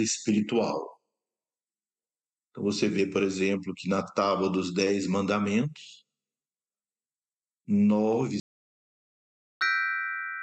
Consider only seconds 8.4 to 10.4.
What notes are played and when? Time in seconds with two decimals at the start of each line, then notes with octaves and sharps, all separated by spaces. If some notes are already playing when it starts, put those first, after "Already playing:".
9.61 E6 F#6 G6 A#6 B6 D7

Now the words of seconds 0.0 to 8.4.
espiritual. Então, você vê, por exemplo, que na tábua dos Dez Mandamentos, nove